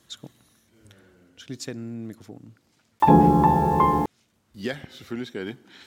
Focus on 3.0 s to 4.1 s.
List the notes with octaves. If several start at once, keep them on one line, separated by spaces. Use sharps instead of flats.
A5
E1 D2 D3 F3 G#5
A5
C6